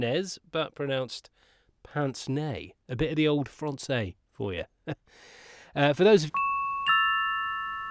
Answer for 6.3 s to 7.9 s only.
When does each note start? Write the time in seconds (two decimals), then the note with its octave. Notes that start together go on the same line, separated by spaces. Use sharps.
6.34 C#6 E7
6.87 E6 A6 F7